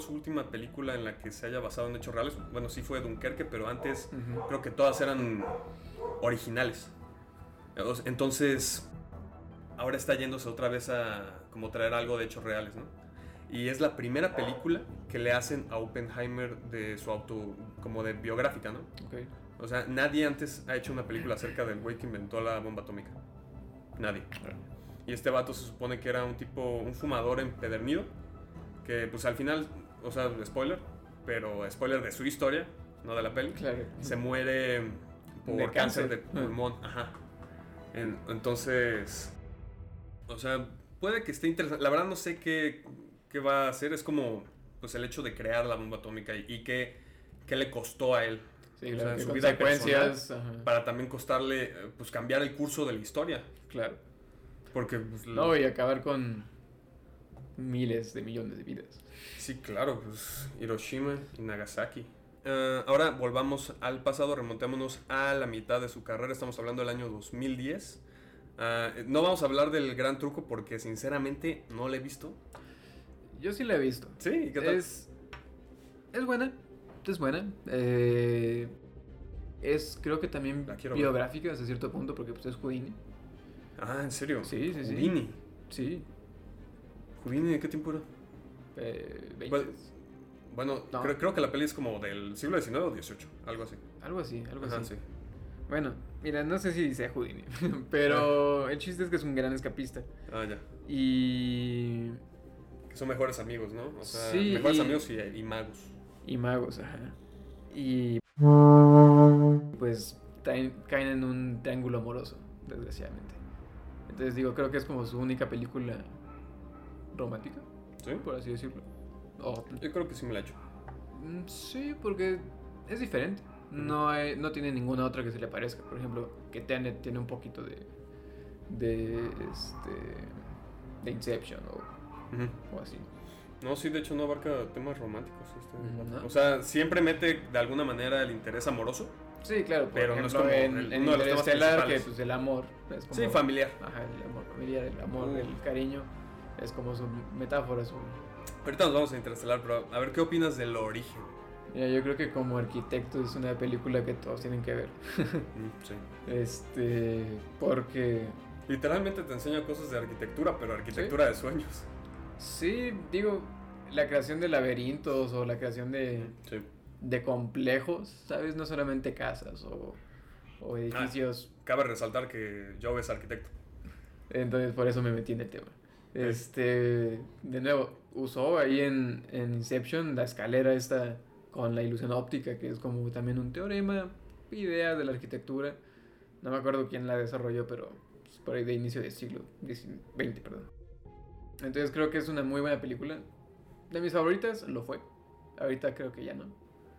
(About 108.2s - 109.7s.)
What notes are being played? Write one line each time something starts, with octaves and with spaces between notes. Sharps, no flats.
D3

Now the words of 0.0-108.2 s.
su última película en la que se haya basado en hechos reales. Bueno, sí fue Dunkerque, pero antes Ujú. creo que todas eran originales. Entonces, ahora está yéndose otra vez a como traer algo de hechos reales, ¿no? Y es la primera película que le hacen a Oppenheimer de su auto, como de biográfica, ¿no? Ok. O sea, nadie antes ha hecho una película acerca del güey que inventó la bomba atómica. Nadie. Y este vato se supone que era un tipo, un fumador empedernido, que pues al final, o sea, spoiler, pero spoiler de su historia, no de la peli, Claro. se muere por De cáncer. cáncer. de pulmón, ajá. En- entonces, o sea, puede que esté interesante. La verdad no sé qué, qué va a hacer, es como pues el hecho de crear la bomba atómica y, y qué, qué le costó a él. Sí, o claro, sea, qué su vida consecuencias. ajá, Para también costarle, pues cambiar el curso de la historia. Claro. Porque, pues, No, y acabar con miles de millones de vidas. Sí, claro, pues Hiroshima y Nagasaki. Eh, ahora volvamos al pasado, remontémonos a la mitad de su carrera, estamos hablando del año 2010. Ah, no vamos a hablar del gran truco porque sinceramente no lo he visto. Yo sí la he visto. Sí, ¿y qué tal? Es, es buena, es buena. Eh, es creo que también biográfica hasta cierto punto porque pues, es Houdini. Ah, ¿en serio? Sí, sí, sí. Houdini. Sí. ¿Houdini de qué tiempo era? Eh, 20. Bueno, Bueno, No. creo, creo que la peli es como del siglo XIX o XVIII, algo así. Algo así, algo Ajá, así. sí. Bueno, mira, no sé si sea Houdini, pero el chiste es que es un gran escapista. Ah, ya. Y. Que son mejores amigos, ¿no? O sea, Sí, mejores y- amigos y, y magos. Y magos, ajá. Y